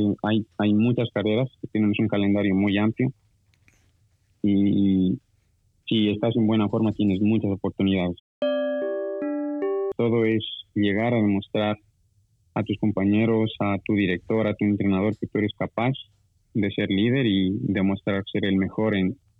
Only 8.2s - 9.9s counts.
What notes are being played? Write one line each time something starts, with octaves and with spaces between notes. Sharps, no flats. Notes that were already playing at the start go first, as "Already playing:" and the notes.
C4 D5
E4 G4
D4
G4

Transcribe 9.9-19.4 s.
Todo es llegar a demostrar a tus compañeros, a tu director, a tu entrenador que tú eres capaz de ser líder y demostrar ser el mejor en,